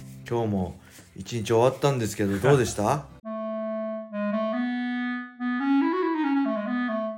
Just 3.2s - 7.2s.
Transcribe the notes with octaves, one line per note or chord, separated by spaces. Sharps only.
A3
G#3
A3
B3
B3
C#4
E4
F#4
E4
D#4
C#4
C#4
A3
G#3
B3
A3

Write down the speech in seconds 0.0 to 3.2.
今日も一日終わったんですけどどうでした？